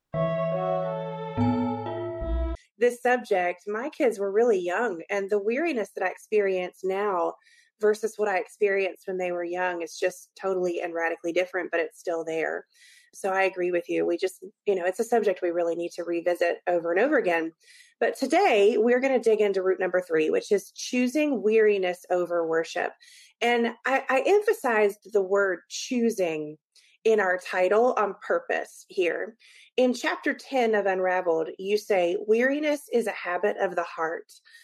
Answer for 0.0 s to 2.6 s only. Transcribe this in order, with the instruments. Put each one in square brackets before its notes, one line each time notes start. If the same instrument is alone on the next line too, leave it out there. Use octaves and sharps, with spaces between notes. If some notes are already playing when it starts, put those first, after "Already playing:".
[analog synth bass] E3 [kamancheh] C#5 [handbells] E5
[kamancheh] F#4 E5 [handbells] C#5
[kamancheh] A4
[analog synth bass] A2 [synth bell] B3 G#5
[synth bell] F4 [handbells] E5
[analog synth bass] B1 [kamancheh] E4